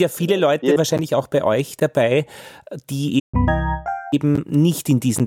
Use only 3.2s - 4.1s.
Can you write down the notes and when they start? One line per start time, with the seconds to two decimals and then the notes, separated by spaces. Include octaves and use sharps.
3.34 C2 F#2 B3 B5
3.47 C2 E3 D#5 G5 A#5 G#6
3.86 F5 G5